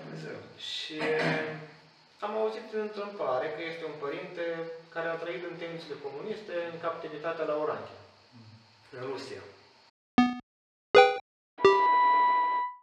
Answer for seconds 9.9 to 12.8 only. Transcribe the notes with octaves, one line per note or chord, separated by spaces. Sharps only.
B3
G#4 B4 G5
G4 B5